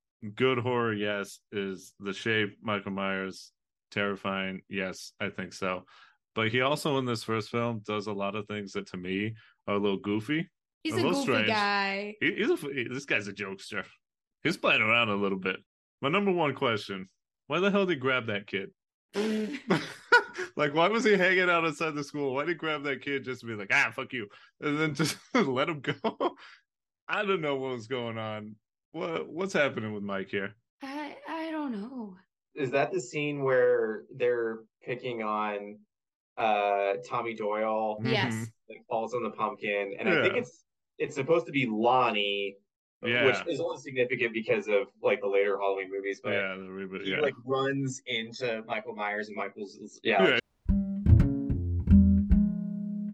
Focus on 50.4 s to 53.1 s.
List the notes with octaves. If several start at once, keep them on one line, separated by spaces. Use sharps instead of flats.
G3
E2 A2
C#3 A3
F2
E2 G3
F3 G#3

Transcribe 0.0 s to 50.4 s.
good horror? Yes. Is the shape Michael Myers terrifying? Yes, I think so. But he also in this first film does a lot of things that to me are a little goofy. He's A a goofy strange. guy. He, he's a, this guy's a jokester. He's playing around a little bit. My number one question: Why the hell did he grab that kid? like, why was he hanging out outside the school? Why did he grab that kid just to be like, ah, fuck you, and then just let him go? I don't know what was going on. What what's happening with Mike here? I I don't know. Is that the scene where they're picking on uh Tommy Doyle Yes. that falls on the pumpkin? And I think it's it's supposed to be Lonnie, Yeah. which is only significant because of like the later Halloween movies, but yeah, the reboot. he Yeah, like runs into Michael Myers and Michael's yeah, yeah.